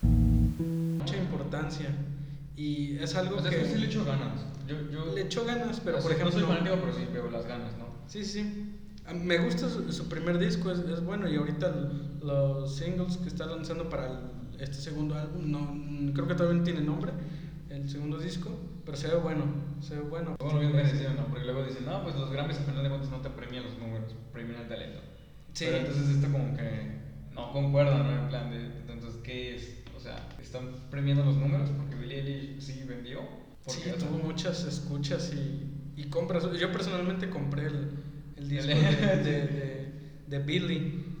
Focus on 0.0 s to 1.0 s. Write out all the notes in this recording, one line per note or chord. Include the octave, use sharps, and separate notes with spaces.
A1 D#2
E3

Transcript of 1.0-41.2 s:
mucha importancia. Y es algo O sea, que sí le echó ganas. Yo, yo, le echó ganas, pero o por sea, ejemplo... No soy fanático, pero sí veo las ganas, ¿no? Sí, sí. A- Me gusta su, su primer disco, es, es bueno. Y ahorita los singles que está lanzando para el- este segundo álbum, no, mm, creo que todavía no tiene nombre. el segundo disco, pero se ve bueno, se ve bueno. Bueno, bien merecido, ¿no? Porque luego dicen, no, pues los Grammys al final de cuentas no te premian los números, premian el talento. Sí. Pero entonces esto como que no concuerda, ¿no? En plan de, entonces, ¿qué es? O sea, ¿están premiando los números? Porque Billie Eilish sí vendió. Sí, Porque, tuvo muchas escuchas y, y compras. Yo personalmente compré el, el disco de, de, de, de Billy,